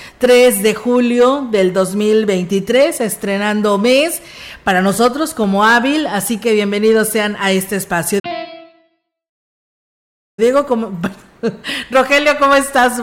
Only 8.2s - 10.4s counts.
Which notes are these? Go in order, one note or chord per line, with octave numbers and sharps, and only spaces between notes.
F4
E4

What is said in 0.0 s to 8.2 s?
3 de julio del 2023, estrenando mes para nosotros como hábil, así que bienvenidos sean a este espacio.